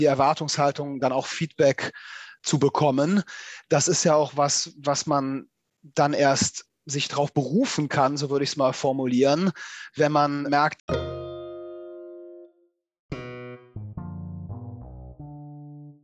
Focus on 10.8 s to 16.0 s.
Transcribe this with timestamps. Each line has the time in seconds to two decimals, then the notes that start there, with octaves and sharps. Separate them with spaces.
10.89 E2 C3 F4 A#4 C5 D#5
13.12 B2
13.76 G#2
13.97 F#2 D3 F3 A#3
14.49 G2 A#2 B3
14.81 B1
15.19 D3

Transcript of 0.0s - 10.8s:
Erwartungshaltung, dann auch Feedback zu bekommen. Das ist ja auch was, was man dann erst sich darauf berufen kann, so würde ich es mal formulieren, wenn man merkt,